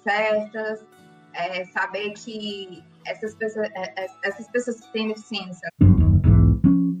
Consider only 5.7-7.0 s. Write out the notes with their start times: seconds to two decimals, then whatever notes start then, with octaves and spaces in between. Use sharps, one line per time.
5.81 G1 F#2 F3 D4
5.97 F#1 D#2
6.24 E1 B1 G#2 E3
6.64 F3 C#4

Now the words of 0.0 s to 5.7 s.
certas, é, saber que essas pessoas, é, é, essas pessoas que têm deficiência,